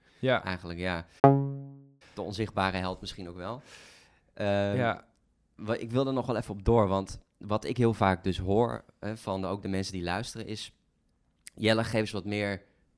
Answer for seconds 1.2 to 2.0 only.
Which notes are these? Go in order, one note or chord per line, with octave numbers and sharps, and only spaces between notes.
C#3